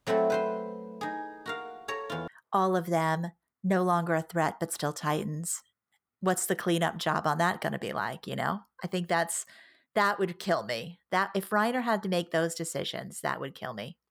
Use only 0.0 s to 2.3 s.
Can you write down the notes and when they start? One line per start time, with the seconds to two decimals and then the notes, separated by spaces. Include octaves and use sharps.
0.07 F#3 A3 C4 E4 A4
0.30 B4 C5 C6
1.01 D#4 G#4
1.46 F#4 A#4 F5
1.88 A4 C#5 A#5
2.10 E2 F4